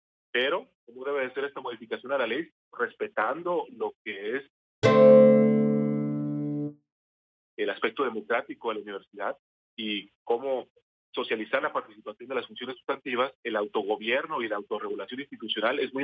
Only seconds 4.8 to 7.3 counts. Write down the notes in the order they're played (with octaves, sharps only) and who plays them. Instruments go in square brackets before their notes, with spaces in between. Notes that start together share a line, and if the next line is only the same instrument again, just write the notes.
[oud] D3 A3 C4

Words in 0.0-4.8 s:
Pero, ¿cómo debe ser esta modificación a la ley? Respetando lo que es